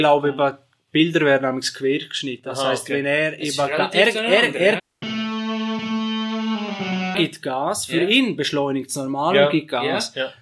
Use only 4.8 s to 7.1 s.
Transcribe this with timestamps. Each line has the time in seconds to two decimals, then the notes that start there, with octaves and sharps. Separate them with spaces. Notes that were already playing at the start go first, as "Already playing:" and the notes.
5.03 A3
5.79 A3
6.55 G#3
6.68 G3
6.80 F#3
6.92 F#3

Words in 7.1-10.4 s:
gibt Gas, für Ja. ihn beschleunigt es normal Ja. und gibt Gas. Ja.